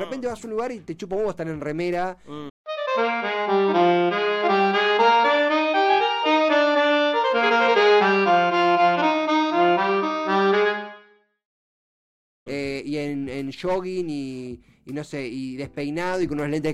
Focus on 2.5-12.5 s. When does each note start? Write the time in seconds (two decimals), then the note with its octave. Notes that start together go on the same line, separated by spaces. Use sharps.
2.68 D#5
2.77 D5
2.87 C5
2.97 A#3 A#4
3.22 G#3 G#4
3.48 G3 G4
3.68 D#4
3.73 F3 F4
4.11 G#3 G#4
4.43 F4
4.48 G3 G4
4.73 G#3 G#4
4.98 A#3 A#4
5.24 D4 D5
5.50 D#4 D#5
5.74 G4 G5
5.89 G#5
6.00 A#4 A#5
6.25 D#4 D#5
6.49 D4 D5
6.76 D4 D5
7.13 A#4
7.24 C5
7.34 A#3 A#4
7.43 G#4
7.51 A#3 A#4
7.60 C5
7.68 A#4
7.76 G#3 G#4
8.01 G3 G4
8.26 F3 F4
8.51 F3 F4
8.77 F3 F4
8.97 D4
9.02 D#4
9.27 D#4
9.52 F3 F4
9.77 G3 G4
10.02 D#4
10.27 G3 G4
10.53 G#3 G#4
10.64 G#4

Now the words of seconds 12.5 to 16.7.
eh, y en, en jogging y, y no sé, y despeinado y con unos lentes